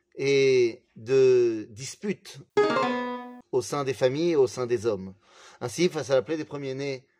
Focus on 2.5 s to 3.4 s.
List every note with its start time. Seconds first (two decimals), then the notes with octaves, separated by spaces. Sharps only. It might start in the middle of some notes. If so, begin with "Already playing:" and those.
2.57 G#4
2.63 D#4
2.70 A#3
2.76 C5
2.82 B3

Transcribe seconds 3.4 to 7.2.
au sein des familles et au sein des hommes. Ainsi, face à la plaie des premiers-nés,